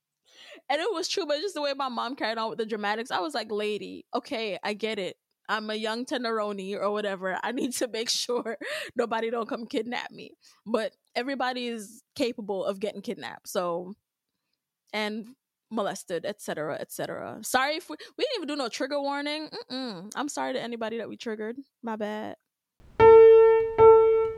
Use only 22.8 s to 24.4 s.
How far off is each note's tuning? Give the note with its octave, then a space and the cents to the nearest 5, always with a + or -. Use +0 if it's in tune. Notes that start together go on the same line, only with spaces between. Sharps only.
A4 +35
A4 +25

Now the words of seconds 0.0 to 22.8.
And it was true, but just the way my mom carried on with the dramatics, I was like, lady, okay, I get it. I'm a young tenderoni or whatever. I need to make sure nobody don't come kidnap me. But everybody is capable of getting kidnapped. So and molested, etc., etc. Sorry if we, we didn't even do no trigger warning. Mm-mm. I'm sorry to anybody that we triggered. My bad.